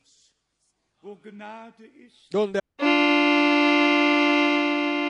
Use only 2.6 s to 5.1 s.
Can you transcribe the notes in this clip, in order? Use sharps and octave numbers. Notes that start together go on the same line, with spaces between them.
D4 F4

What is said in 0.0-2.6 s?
Donde